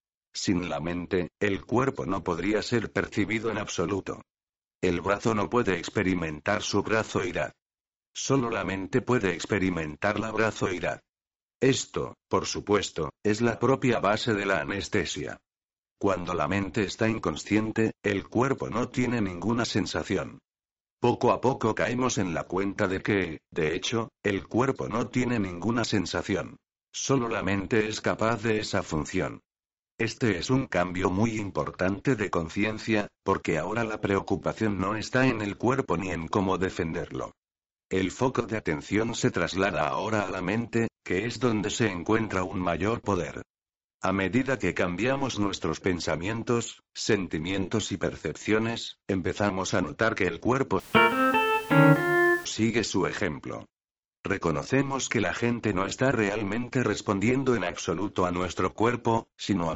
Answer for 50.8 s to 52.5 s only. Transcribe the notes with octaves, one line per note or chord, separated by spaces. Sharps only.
A3 F4 A#4
C4
A4 A5
D3 D#3 C#4
F4